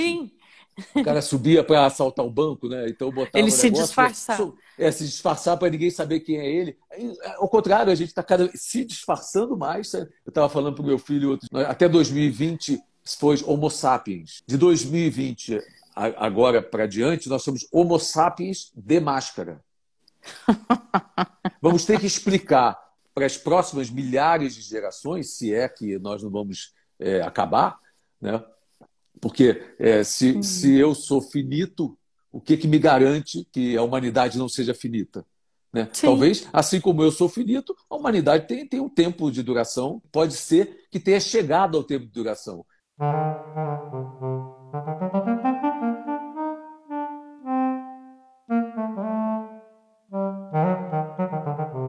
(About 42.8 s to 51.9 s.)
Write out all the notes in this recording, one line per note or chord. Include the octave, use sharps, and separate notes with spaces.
D3
D#3
D#3
D3
C3
C3
D3
D#3
F#3
G3
A#3
C4
D4
A#3
D4
D#4
D4
C4
A#3
A3
G3
A3
G3
D#3
F#3
D#3
F#3
D#3
D3
D#3
C3